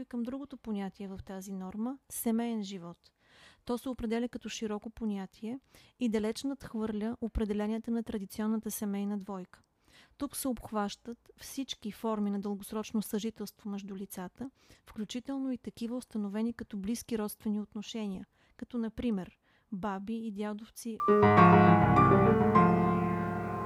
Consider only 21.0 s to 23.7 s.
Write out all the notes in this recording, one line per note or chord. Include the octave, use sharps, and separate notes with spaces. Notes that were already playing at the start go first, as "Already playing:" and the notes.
Already playing: D6
G#3
G#2
F3 C#6
G#2
E3
C2
C3 D6
G3
A3
G#2
F3 C6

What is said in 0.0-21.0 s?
и към другото понятие в тази норма– семейен живот. То се определя като широко понятие и далеч надхвърля определенията на традиционната семейна двойка– тук се обхващат всички форми на дългосрочно съжителство между лицата, включително и такива установени като близки родствени отношения, като например баби и дядовци,